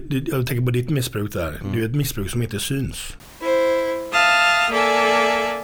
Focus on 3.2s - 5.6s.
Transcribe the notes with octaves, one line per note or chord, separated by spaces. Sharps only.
E4 C5
E5 F5 A5 D#6 F6
A#3 A4 D5 E5 G#5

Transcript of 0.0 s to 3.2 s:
jag tänker på ditt missbruk där. Det är ett missbruk som inte syns.